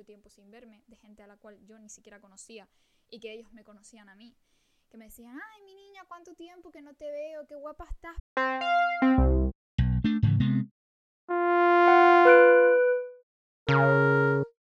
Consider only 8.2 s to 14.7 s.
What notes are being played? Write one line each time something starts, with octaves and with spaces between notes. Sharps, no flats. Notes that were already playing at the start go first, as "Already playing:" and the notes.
C4
F5
C4
C2
B1
A3 D4
G#2 C#3 E3
C3 G#3 B3 C4
F4
F#5
B4 F#6 D7
C#3 A#4